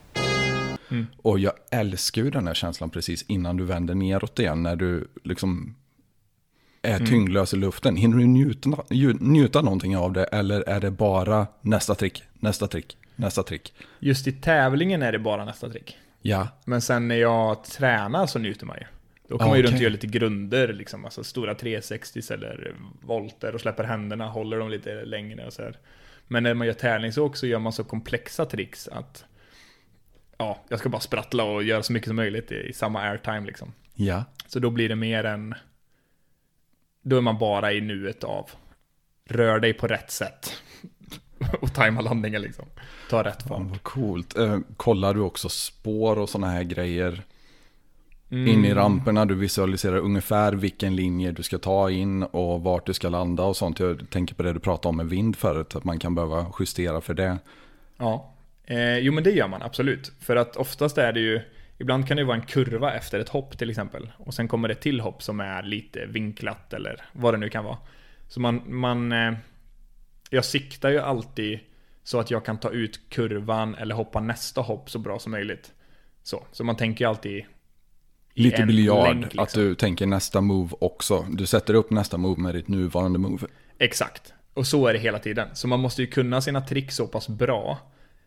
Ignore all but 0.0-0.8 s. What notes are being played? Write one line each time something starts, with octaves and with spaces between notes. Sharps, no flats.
C2 C3 F3 G#3 G#4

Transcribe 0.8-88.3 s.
Mm. Och jag älskar ju den här känslan precis innan du vänder neråt igen. När du liksom är mm. tyngdlös i luften. Hinner du njuta, njuta någonting av det? Eller är det bara nästa trick, nästa trick, nästa trick? Just i tävlingen är det bara nästa trick. Ja. Men sen när jag tränar så njuter man ju. Då kommer man ju runt och gör lite grunder, liksom, alltså stora 360 eller volter och släpper händerna, håller dem lite längre och så här. Men när man gör tävlingsåk så gör man så komplexa tricks att ja, jag ska bara sprattla och göra så mycket som möjligt i, i samma airtime liksom. Ja. Så då blir det mer en... Då är man bara i nuet av rör dig på rätt sätt. och tajma landningen liksom. Ta rätt fart. Ja, vad coolt. Eh, kollar du också spår och sådana här grejer? Mm. In i ramperna, du visualiserar ungefär vilken linje du ska ta in och vart du ska landa och sånt. Jag tänker på det du pratade om med vind förut, att man kan behöva justera för det. Ja, Eh, jo men det gör man absolut. För att oftast är det ju, Ibland kan det vara en kurva efter ett hopp till exempel. Och sen kommer det till hopp som är lite vinklat eller vad det nu kan vara. Så man, man eh, jag siktar ju alltid så att jag kan ta ut kurvan eller hoppa nästa hopp så bra som möjligt. Så, så man tänker ju alltid Lite biljard, liksom. att du tänker nästa move också. Du sätter upp nästa move med ditt nuvarande move. Exakt. Och så är det hela tiden. Så man måste ju kunna sina trick så pass bra